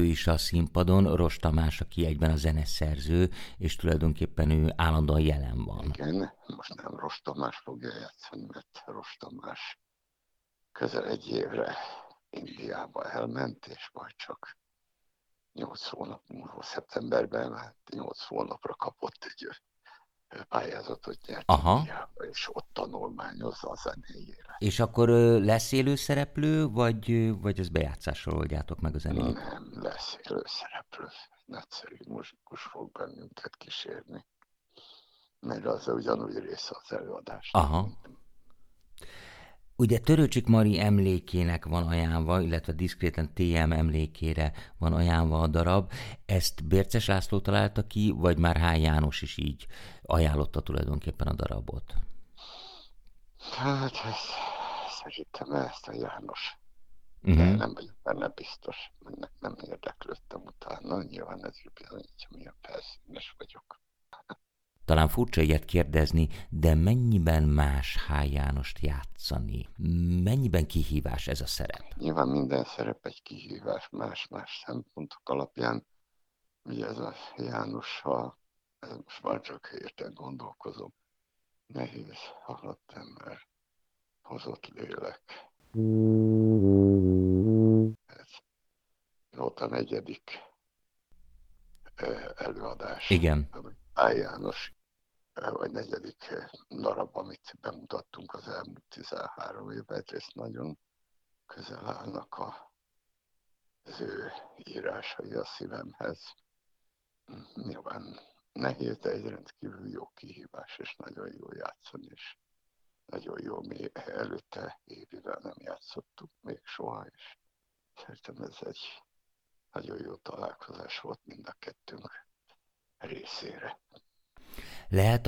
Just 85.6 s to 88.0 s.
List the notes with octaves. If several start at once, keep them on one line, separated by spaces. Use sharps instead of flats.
A2
G2
F#2
A2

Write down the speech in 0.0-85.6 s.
is a színpadon, Ros Tamás, aki egyben a zeneszerző, és tulajdonképpen ő állandóan jelen van. Igen, most nem Ros Tamás fogja játszani, mert Ros Tamás közel egy évre Indiába elment, és majd csak nyolc hónap múlva, szeptemberben, hát nyolc hónapra kapott egy pályázatot nyert Aha. Indiába, és ott tanulmányozza a zenéjére. És akkor lesz élő szereplő, vagy, vagy az bejátszásról oldjátok meg a zenét? Nem, lesz élő szereplő. Nagyszerű muzsikus fog bennünket kísérni. Mert az ugyanúgy része az előadás. Aha. Ugye Törőcsik Mari emlékének van ajánlva, illetve diszkréten TM emlékére van ajánlva a darab. Ezt Bérces László találta ki, vagy már H. János is így ajánlotta tulajdonképpen a darabot? Hát, ez, szerintem ezt a János. Uh-huh. nem vagyok benne biztos, ennek nem érdeklődtem utána. Nyilván ez bizonyítja, milyen felszínes vagyok. Talán furcsa ilyet kérdezni, de mennyiben más H. Jánost játszani? Mennyiben kihívás ez a szerep? Nyilván minden szerep egy kihívás, más-más szempontok alapján. Ugye ez a János, ha ez most már csak érten gondolkozom, nehéz halott ember, hozott lélek.